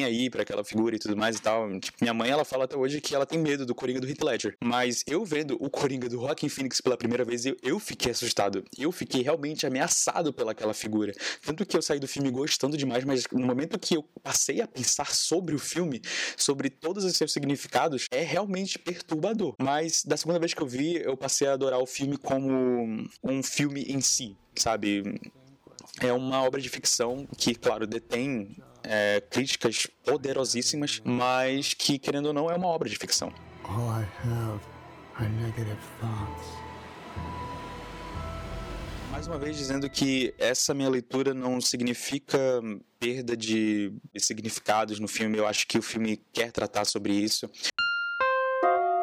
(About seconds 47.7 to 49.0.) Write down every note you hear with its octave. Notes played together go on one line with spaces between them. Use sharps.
F6
C5
F#4 D#5 F5